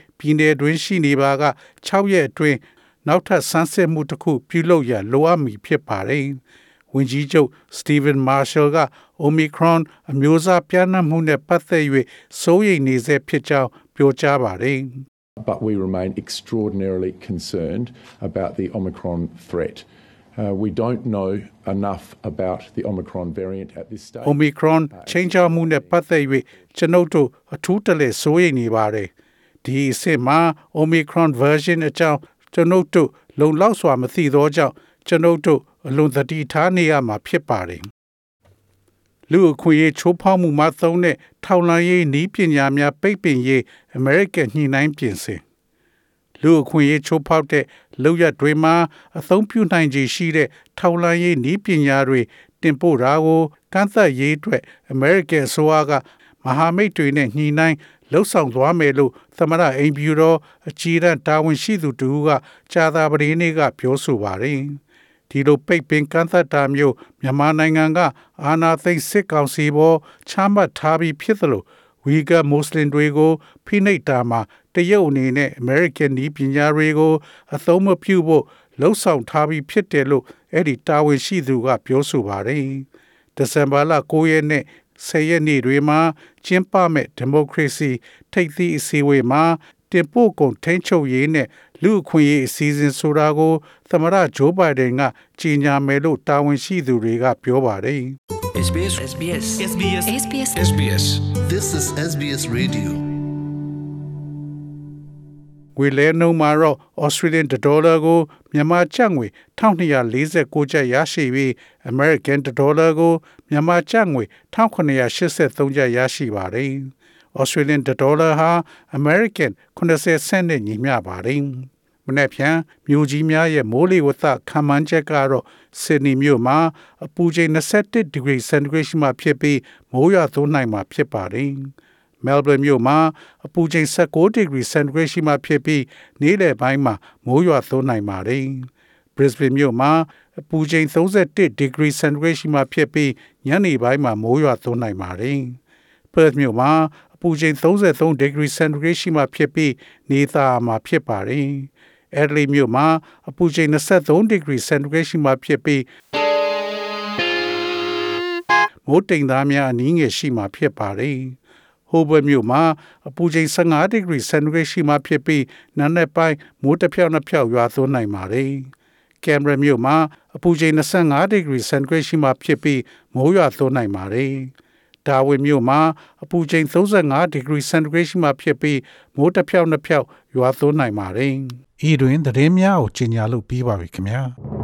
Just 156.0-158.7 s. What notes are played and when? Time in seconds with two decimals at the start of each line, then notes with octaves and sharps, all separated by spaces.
156.14 G#3 D4 A4
157.19 F4 G#4 C5
158.50 F4 G#4 E5 G#5 C6